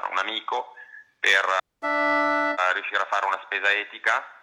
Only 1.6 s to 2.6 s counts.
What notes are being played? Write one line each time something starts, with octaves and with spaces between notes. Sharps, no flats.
D4 E5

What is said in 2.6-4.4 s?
riuscire a fare una spesa etica